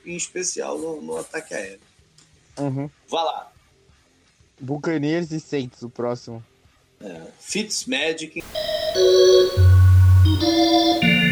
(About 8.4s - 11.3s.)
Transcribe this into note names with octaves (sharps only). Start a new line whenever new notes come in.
D#5 E5
F#4 B4 C#5
F#2
D#4
E4 D5 F5
D3 F3 A#3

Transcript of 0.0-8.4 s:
em especial no, no ataque aéreo. Uhum. Vá lá. Buccaneers e Saints, o próximo. É, Fitzmagic